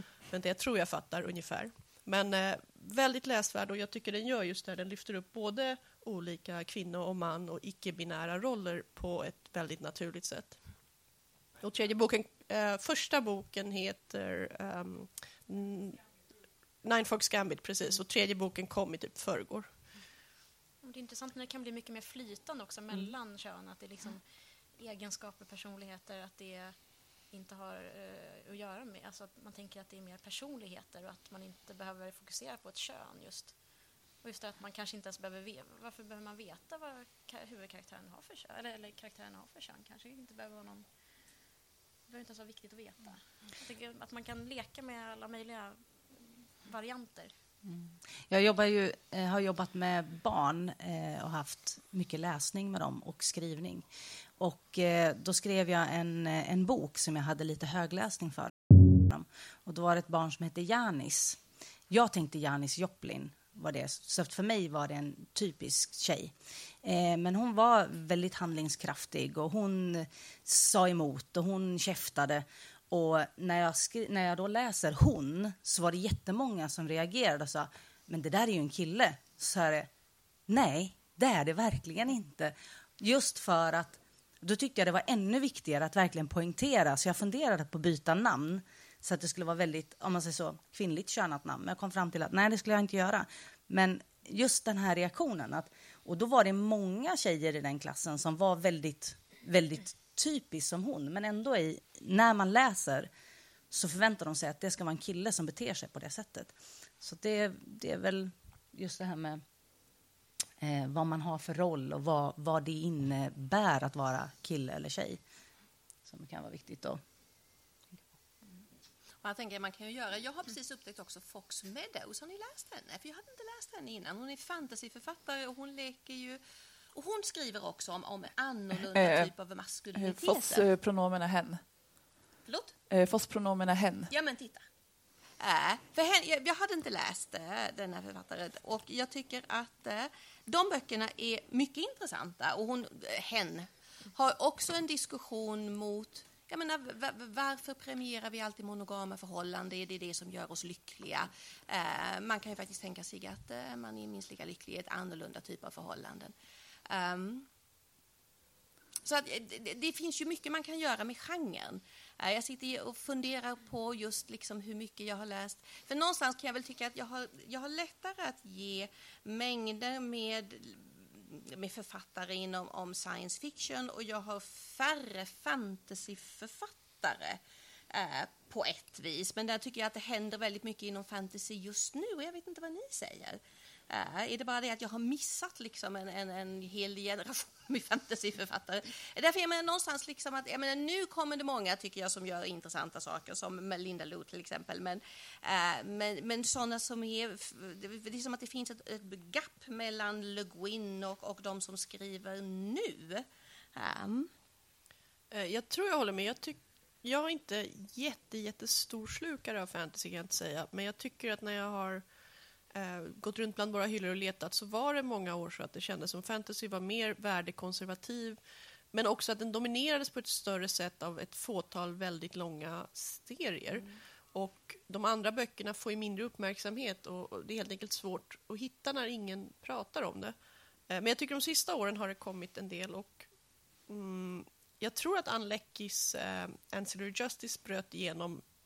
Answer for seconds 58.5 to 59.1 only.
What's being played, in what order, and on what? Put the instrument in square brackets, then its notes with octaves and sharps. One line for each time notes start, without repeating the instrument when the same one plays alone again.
[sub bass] F#2